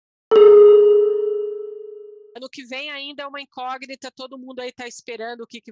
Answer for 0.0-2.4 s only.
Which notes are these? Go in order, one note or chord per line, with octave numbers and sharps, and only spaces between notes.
G#4 A4